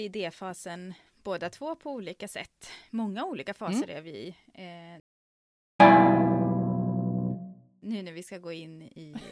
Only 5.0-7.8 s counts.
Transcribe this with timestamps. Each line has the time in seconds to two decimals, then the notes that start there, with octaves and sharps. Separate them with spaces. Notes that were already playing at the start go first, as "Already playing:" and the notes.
5.80 B1 F2 G3 E4 D5 G#5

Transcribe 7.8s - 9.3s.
nu när vi ska gå in i